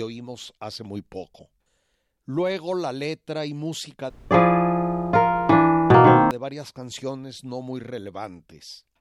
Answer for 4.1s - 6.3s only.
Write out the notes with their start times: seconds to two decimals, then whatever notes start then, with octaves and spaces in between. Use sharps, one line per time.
4.31 F3 E4 G#4 D5
5.13 F4 A#4
5.49 E3 D4
5.90 B2 A#3
6.04 D#3 C4